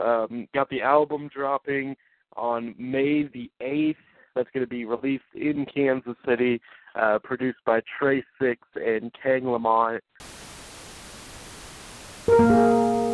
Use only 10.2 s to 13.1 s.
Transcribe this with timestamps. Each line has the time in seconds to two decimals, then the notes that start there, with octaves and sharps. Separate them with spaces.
12.28 A#4
12.39 A#3
12.50 G#4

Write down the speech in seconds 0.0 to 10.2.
Um, got the album dropping on May the eighth. That's going to be released in Kansas City, uh, produced by Trey Six and Kang Lamont.